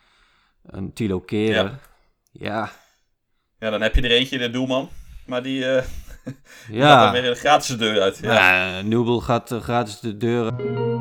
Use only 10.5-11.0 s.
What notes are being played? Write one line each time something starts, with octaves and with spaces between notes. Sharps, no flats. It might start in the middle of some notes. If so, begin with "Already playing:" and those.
Already playing: B2
G#4
A#3
A#4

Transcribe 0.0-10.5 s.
een Tilo Keren. Ja. ja. ja. dan heb je er eentje, de doelman. Maar die, uh, ja. gaat dan weer gratis de deur uit. Ja, Nubel gaat gratis de deur